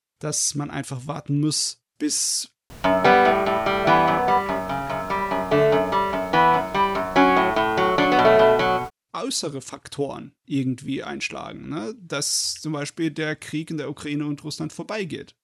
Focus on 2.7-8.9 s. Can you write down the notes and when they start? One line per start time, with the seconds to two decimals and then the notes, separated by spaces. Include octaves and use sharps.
2.84 F#2
3.04 G3 B3
3.25 A2
3.46 A2
3.66 G3
3.87 E3 B3
4.08 F#2
4.28 G3
4.49 F#2
4.69 C#3
4.89 F#2
5.10 G3
5.31 F#2
5.51 D3 A3
5.72 F#2
5.92 G3
6.13 F#2
6.33 E3 B3
6.54 F#2
6.74 G3
6.95 F#2
7.16 F#3 C#4
7.36 A2
7.56 A2
7.77 F#3
7.98 F#3 D4
8.12 B3
8.19 B2
8.25 A3
8.39 B2
8.59 F#3